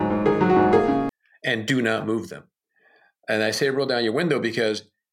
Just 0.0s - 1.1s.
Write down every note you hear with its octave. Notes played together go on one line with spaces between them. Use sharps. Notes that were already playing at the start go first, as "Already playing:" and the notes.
Already playing: G#2 F#3
G#2
D#3 G#4
F#3
F#4
G#2
A#3 G#4
C#3